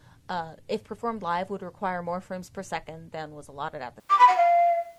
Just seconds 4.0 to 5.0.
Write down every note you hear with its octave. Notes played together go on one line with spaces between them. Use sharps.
D6
B5
F#5
F5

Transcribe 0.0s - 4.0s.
Uh, if performed live, would require more frames per second than was allotted at the